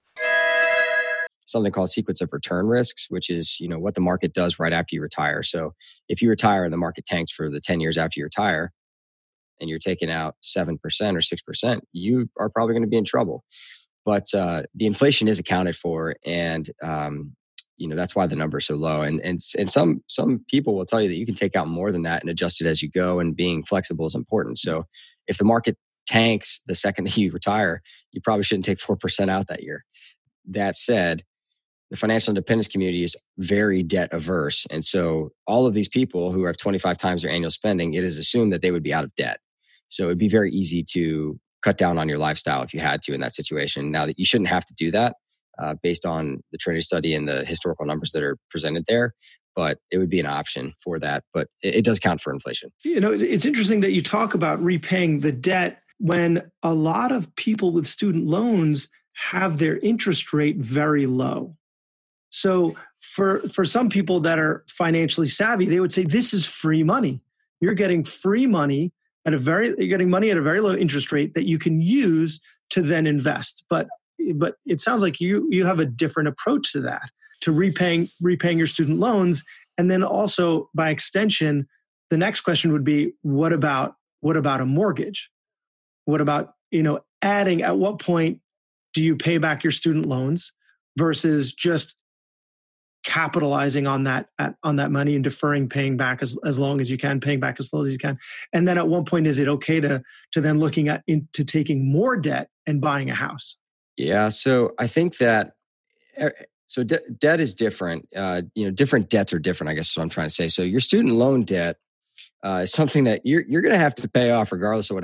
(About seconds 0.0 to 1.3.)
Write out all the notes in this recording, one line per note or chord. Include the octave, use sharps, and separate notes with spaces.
B4 D#5 E5 G#6 C7